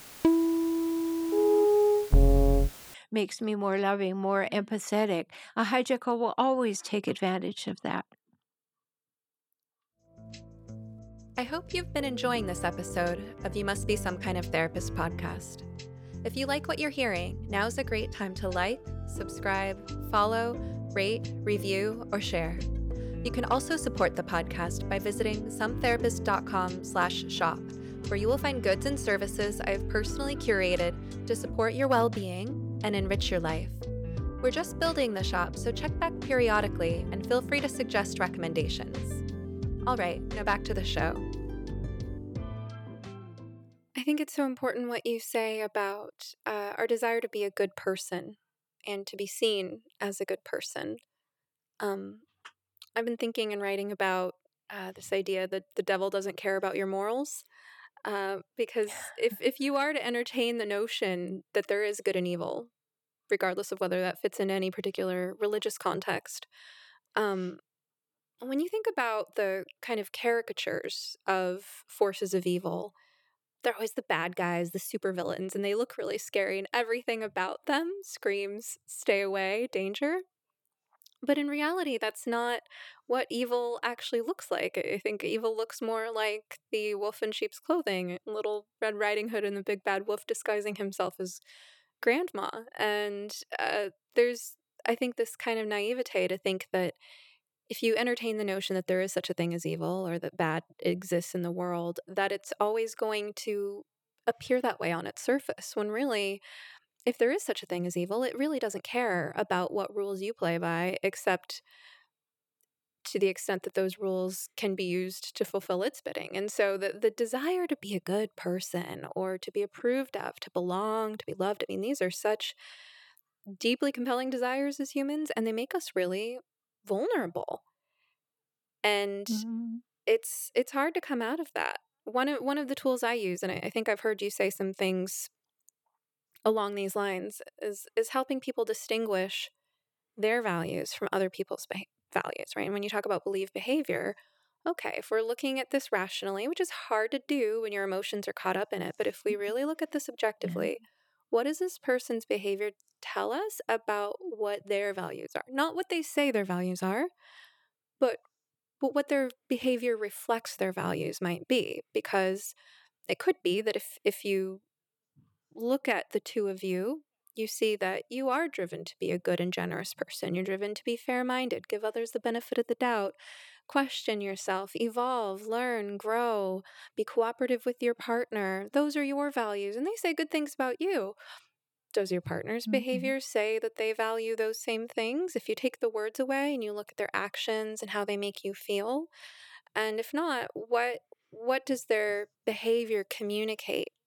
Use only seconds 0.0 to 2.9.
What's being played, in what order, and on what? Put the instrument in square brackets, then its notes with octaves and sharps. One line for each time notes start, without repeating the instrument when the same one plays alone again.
[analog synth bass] E4
[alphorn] G#4
[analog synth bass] F1 [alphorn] C#3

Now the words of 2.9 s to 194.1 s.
makes me more loving, more empathetic. A hijackal will always take advantage of that. I hope you've been enjoying this episode of You Must Be Some Kind of Therapist podcast. If you like what you're hearing, now's a great time to like, subscribe, follow, rate, review, or share. You can also support the podcast by visiting sometherapist.com slash shop, where you will find goods and services I have personally curated to support your well-being and enrich your life. We're just building the shop, so check back periodically and feel free to suggest recommendations. All right, now back to the show. I think it's so important what you say about uh, our desire to be a good person and to be seen as a good person. Um, I've been thinking and writing about uh, this idea that the devil doesn't care about your morals. Uh, because if, if you are to entertain the notion that there is good and evil, regardless of whether that fits in any particular religious context, um, when you think about the kind of caricatures of forces of evil, they're always the bad guys, the supervillains, and they look really scary, and everything about them screams stay away, danger. But in reality, that's not what evil actually looks like. I think evil looks more like the wolf in sheep's clothing, little Red Riding Hood and the big bad wolf disguising himself as grandma. And uh, there's, I think, this kind of naivete to think that if you entertain the notion that there is such a thing as evil or that bad exists in the world, that it's always going to appear that way on its surface, when really, if there is such a thing as evil, it really doesn't care about what rules you play by, except to the extent that those rules can be used to fulfill its bidding. And so the, the desire to be a good person or to be approved of, to belong, to be loved, I mean, these are such deeply compelling desires as humans, and they make us really vulnerable and mm-hmm. it's it's hard to come out of that one of one of the tools i use and I, I think i've heard you say some things along these lines is is helping people distinguish their values from other people's be- values right and when you talk about believe behavior okay if we're looking at this rationally which is hard to do when your emotions are caught up in it but if we mm-hmm. really look at this objectively what does this person's behavior tell us about what their values are? Not what they say their values are, but but what their behavior reflects their values might be because it could be that if if you look at the two of you you see that you are driven to be a good and generous person. You're driven to be fair minded, give others the benefit of the doubt, question yourself, evolve, learn, grow, be cooperative with your partner. Those are your values, and they say good things about you. Does your partner's mm-hmm. behavior say that they value those same things? If you take the words away and you look at their actions and how they make you feel, and if not, what what does their behavior communicate